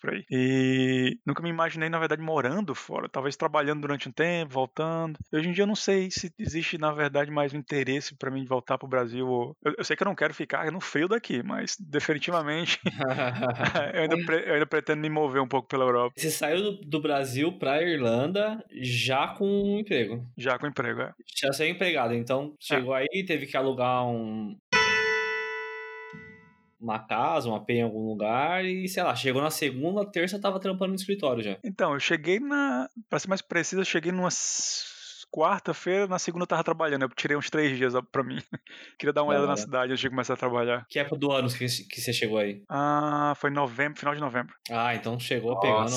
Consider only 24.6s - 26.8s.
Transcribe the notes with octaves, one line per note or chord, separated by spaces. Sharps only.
A4 B4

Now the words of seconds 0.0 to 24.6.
por aí. E nunca me imaginei, na verdade, morando fora. Talvez trabalhando durante um tempo, voltando. Hoje em dia eu não sei se existe, na verdade, mais um interesse para mim de voltar pro Brasil. Eu, eu, sei que eu não quero ficar no frio daqui, mas definitivamente eu, ainda pre, eu, ainda pretendo me mover um pouco pela Europa. Você saiu do, do Brasil pra Irlanda já com um emprego? Já com emprego, é. Já saiu empregado, então chegou é. aí, teve que alugar um,